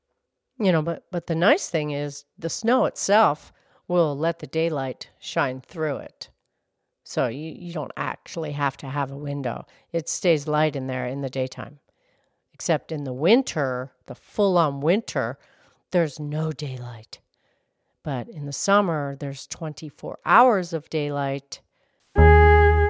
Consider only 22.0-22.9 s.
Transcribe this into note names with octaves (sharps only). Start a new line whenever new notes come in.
D#2 G#4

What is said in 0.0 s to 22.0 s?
You know, but, but the nice thing is the snow itself will let the daylight shine through it. So you, you don't actually have to have a window. It stays light in there in the daytime. Except in the winter, the full on winter, there's no daylight. But in the summer, there's 24 hours of daylight,